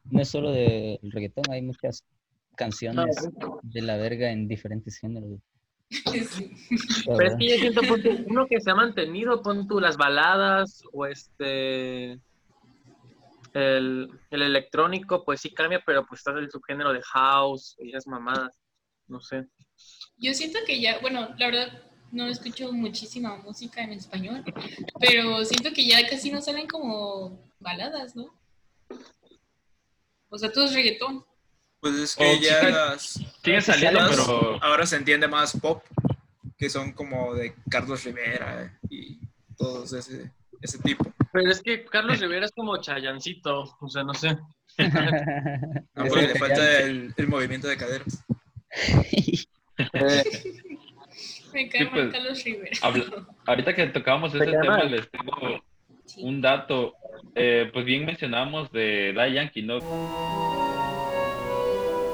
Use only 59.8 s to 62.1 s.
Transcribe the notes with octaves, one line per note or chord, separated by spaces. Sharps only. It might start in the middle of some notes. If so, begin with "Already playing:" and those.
Already playing: E3
E4 A#5
E3
G3
C#4
C#3
G3
B2 C#5
B2
G3 B4
G3
E4